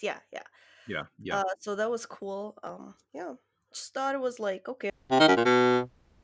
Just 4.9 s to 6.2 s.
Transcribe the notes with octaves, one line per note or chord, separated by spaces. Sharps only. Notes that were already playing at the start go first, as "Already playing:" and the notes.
C3
D#3
F#2
A#2
B2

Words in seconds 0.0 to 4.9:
Yeah, yeah. Yeah, yeah. Uh, so that was cool. Um, yeah, just thought it was like okay.